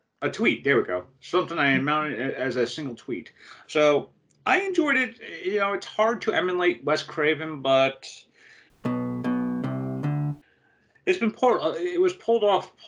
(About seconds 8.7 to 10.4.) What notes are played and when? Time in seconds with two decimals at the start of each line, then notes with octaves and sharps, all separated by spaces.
8.85 B1 B2
9.24 B1 B2
9.64 C2 C3
10.03 D2 D3